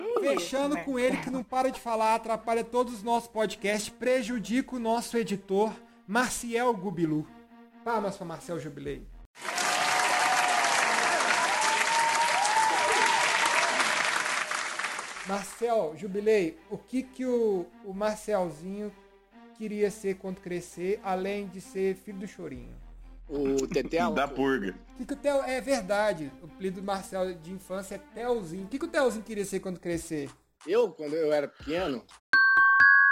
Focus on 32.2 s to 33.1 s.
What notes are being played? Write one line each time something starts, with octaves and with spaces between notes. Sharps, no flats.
C#6 G6
C#6 G6
F#6 G#6